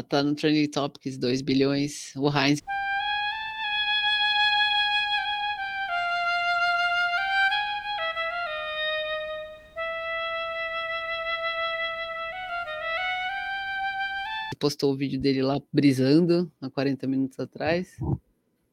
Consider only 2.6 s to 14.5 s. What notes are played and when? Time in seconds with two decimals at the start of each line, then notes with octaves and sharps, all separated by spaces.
2.67 G5
3.00 G#5
3.32 A5
3.64 G#5
5.18 G5
5.25 G#5
5.57 G5
5.89 F5
7.18 G5
7.50 G#5
7.83 G#5
7.98 E5
8.15 E5
8.31 F5
8.46 D#5
9.76 E5
12.32 F#5
12.49 F5
12.65 D#5
12.81 E5
12.97 F#5
13.29 G5
14.26 A5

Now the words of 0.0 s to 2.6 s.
tá no Trending Topics 2 bilhões. O Heinz